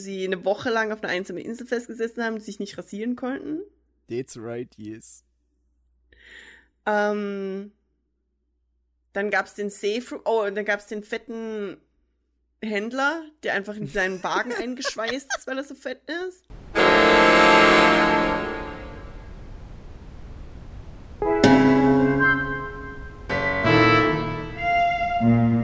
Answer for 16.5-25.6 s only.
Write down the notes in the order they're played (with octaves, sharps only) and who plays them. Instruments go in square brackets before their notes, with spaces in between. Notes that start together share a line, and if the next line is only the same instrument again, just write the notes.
[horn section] A2 D3 F3 F#3 G#3 A#3
[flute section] E4 B4 [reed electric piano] G#4
[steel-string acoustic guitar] C#3 [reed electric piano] C4
[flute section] C5
C6 E6 G6
[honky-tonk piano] F#1 B6
[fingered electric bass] A#2 [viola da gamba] D#3 A4 [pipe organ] E4
[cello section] F5
A#2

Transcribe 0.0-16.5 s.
sie eine Woche lang auf einer einsamen Insel festgesessen haben und sich nicht rasieren konnten. That's right, yes. Ähm, dann gab's den Safe Room, oh, und dann gab's den fetten Händler, der einfach in seinen Wagen eingeschweißt ist, weil er so fett ist.